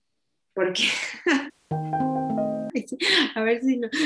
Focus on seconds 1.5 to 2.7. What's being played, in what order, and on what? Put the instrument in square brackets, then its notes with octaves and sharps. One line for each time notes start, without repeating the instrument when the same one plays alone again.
[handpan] D#3 [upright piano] G5
[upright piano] G5
[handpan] C4
[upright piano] G5
[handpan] A3
[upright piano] D#5